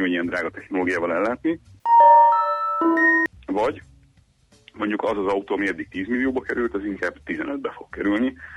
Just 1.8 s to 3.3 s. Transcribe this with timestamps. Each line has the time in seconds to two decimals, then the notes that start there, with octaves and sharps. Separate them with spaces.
1.86 A#5
2.00 D5
2.32 E6
2.81 E4
2.97 A#6